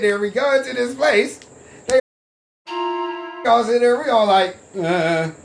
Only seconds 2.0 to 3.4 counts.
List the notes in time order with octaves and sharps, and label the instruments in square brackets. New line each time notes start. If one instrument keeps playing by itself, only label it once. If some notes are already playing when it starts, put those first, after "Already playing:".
[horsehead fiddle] E4 F4 [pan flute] A#5